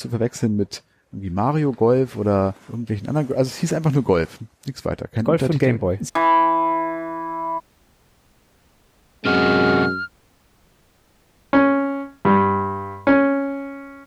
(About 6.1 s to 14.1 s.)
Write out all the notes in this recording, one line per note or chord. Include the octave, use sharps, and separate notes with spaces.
E3
F#2 C3 G#3 F#4 F6
C#4
G2
C#4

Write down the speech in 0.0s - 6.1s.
zu verwechseln mit irgendwie Mario Golf oder irgendwelchen anderen. Also es hieß einfach nur Golf, nichts weiter. Kein Golf und Gameboy. Es